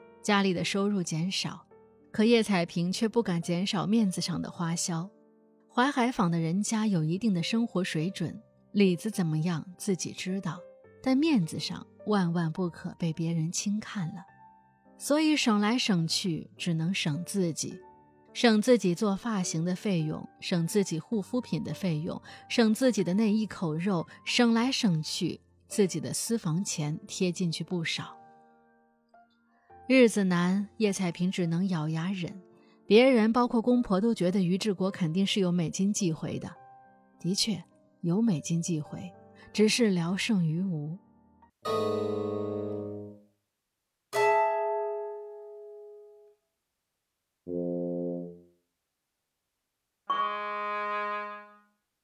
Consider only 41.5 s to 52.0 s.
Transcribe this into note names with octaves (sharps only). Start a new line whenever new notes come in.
G#2 A3 B3 D5 D#5
G#4 E5 A5
F2
G#3 C#6